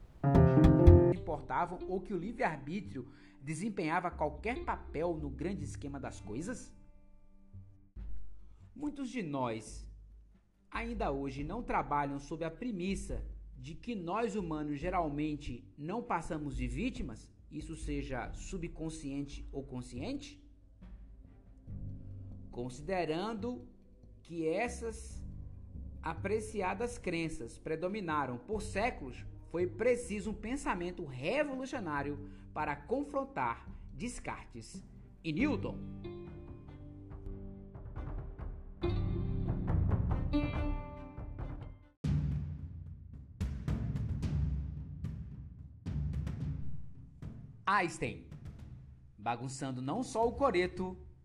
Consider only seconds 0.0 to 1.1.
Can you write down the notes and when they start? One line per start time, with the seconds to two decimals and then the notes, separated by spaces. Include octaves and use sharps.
0.24 C#3
0.35 E2 C3
0.57 D#3
0.64 F2
0.79 F3
0.87 F2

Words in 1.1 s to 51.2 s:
importavam ou que o livre-arbítrio desempenhava qualquer papel no grande esquema das coisas? Muitos de nós ainda hoje não trabalham sob a premissa de que nós humanos geralmente não passamos de vítimas, isso seja subconsciente ou consciente? Considerando que essas apreciadas crenças predominaram por séculos, foi preciso um pensamento revolucionário para confrontar Descartes e Newton. Einstein, bagunçando não só o coreto,